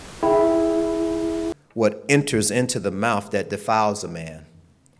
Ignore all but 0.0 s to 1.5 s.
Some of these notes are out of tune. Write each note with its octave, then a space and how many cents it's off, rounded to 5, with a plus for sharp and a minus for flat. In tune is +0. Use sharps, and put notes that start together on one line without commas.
E4 +0 G#4 +0 G5 +0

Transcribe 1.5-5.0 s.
what enters into the mouth that defiles a man,